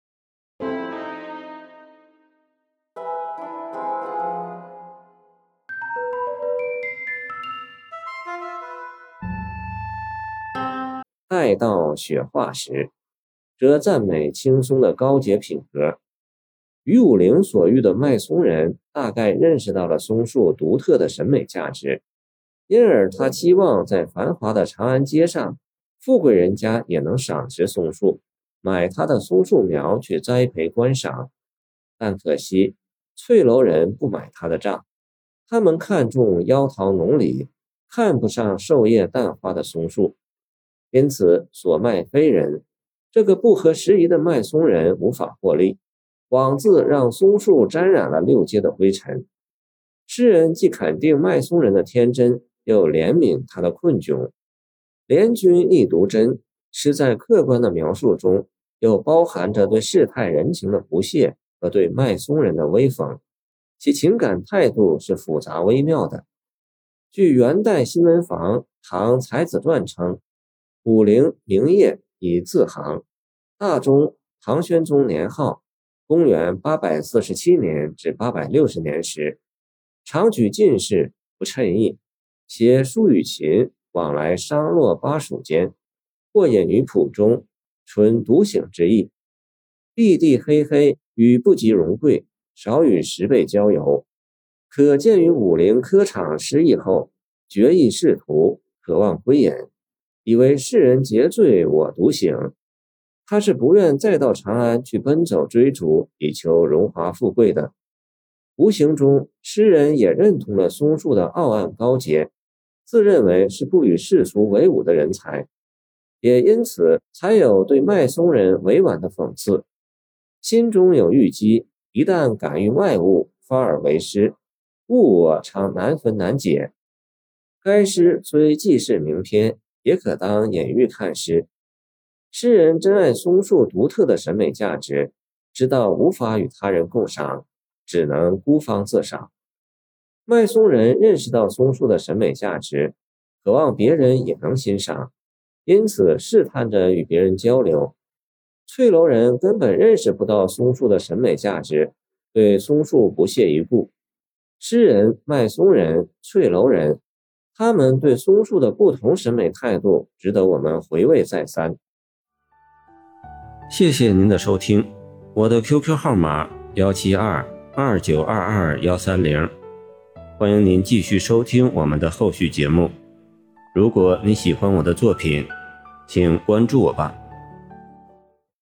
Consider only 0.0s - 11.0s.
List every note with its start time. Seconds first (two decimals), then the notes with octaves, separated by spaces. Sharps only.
0.60 C4 E4 A4 C5
0.93 D#4
2.96 B4 E5 G#5 A#5
3.38 D4 E4
3.73 G#3 C4 C5
4.01 B3 F4 G#4 F#5
4.19 F3
5.69 G6
5.82 A#5
5.96 B4
6.13 B5
6.27 D5
6.43 B4
6.59 D7
6.83 C7
7.07 A6
7.30 E6
7.43 F7
7.92 E5
8.06 C6
8.26 F4
8.41 E5
8.61 B4
9.22 D#2 G#2 F#3 A5
10.55 C4